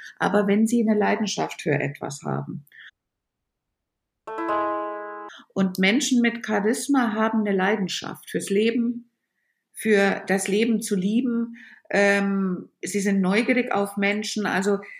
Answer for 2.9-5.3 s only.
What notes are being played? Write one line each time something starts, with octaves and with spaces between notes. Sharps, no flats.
A3
E4
G#3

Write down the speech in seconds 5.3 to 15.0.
Und Menschen mit Charisma haben eine Leidenschaft fürs Leben, für das Leben zu lieben. Ähm, sie sind neugierig auf Menschen. Also